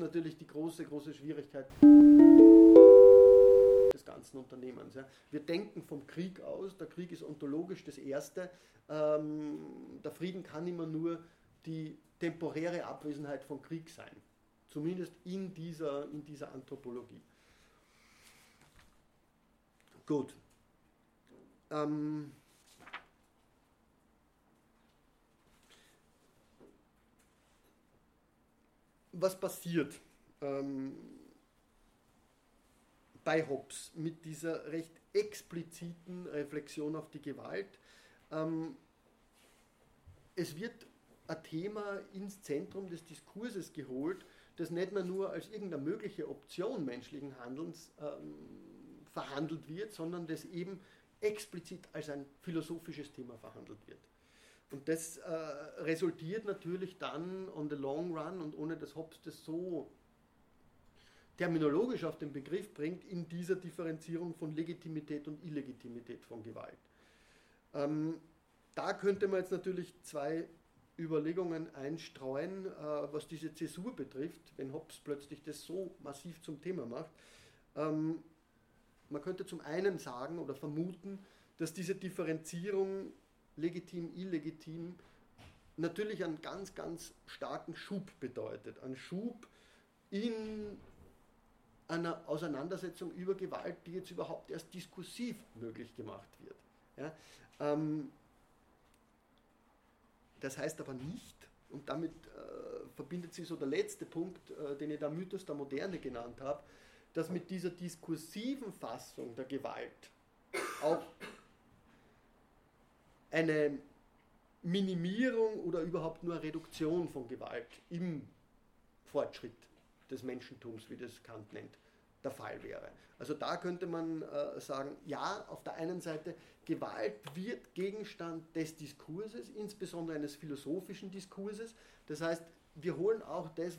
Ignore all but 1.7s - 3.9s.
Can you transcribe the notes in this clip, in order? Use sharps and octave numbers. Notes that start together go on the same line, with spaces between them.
D4
D4
E4
E4 A4
G4 B4